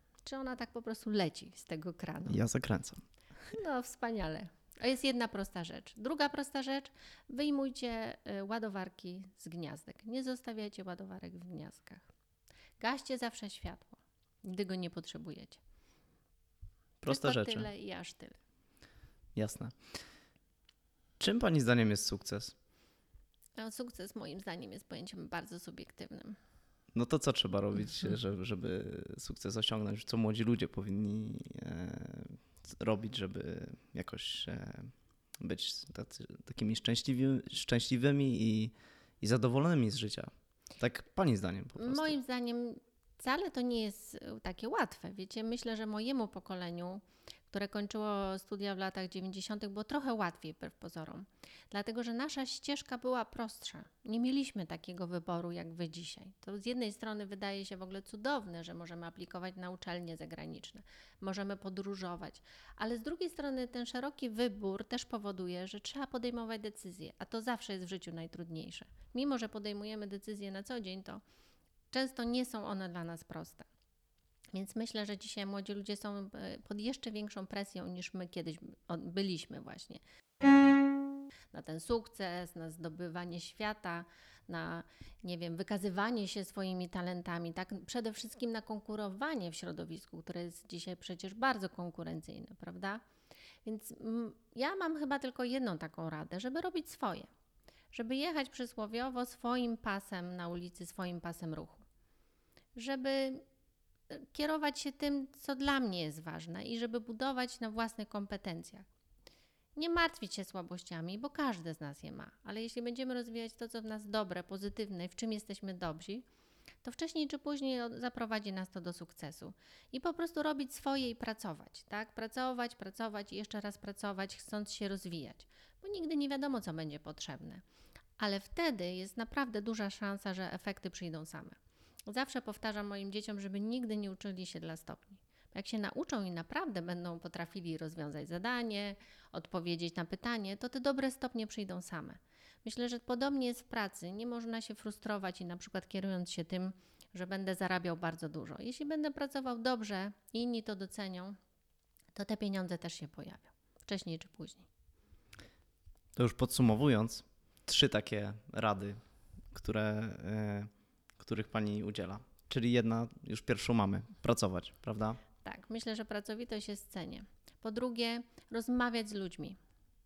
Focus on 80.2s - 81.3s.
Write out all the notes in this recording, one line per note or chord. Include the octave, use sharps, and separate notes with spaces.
C#4